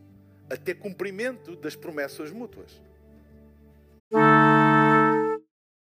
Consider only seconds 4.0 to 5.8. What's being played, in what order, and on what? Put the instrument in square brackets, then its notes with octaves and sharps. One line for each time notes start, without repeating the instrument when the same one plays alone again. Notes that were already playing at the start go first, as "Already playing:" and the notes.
[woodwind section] D3 A3 D#4 A4